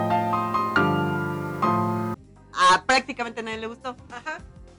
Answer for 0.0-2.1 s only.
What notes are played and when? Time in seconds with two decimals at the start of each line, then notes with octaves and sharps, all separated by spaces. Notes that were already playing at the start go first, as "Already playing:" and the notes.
Already playing: A2 F3 D#5 G5
0.10 F5 A5
0.33 C6 D#6
0.54 C6 D#6
0.76 G2 D3 F3 D6 F6
1.62 A2 F3 C6 D#6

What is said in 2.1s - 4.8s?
a prácticamente nadie le gustó. Ajá.